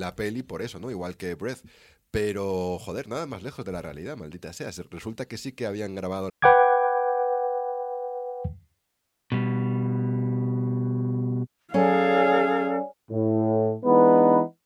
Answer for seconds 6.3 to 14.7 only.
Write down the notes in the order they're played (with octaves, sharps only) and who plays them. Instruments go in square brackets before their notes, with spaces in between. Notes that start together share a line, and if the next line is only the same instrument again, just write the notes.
[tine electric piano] B4 F#5 G5 D6 G#6
[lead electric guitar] B2 G3
[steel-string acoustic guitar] F#3 C#4 [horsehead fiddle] G#4 F5 [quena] A4 [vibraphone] C#5 D5 G#5
[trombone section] A2
E3 G#3 B3 D4 D#4 B4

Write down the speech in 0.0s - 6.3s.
la peli por eso, ¿no? Igual que Breath. Pero, joder, nada más lejos de la realidad, maldita sea. Resulta que sí que habían grabado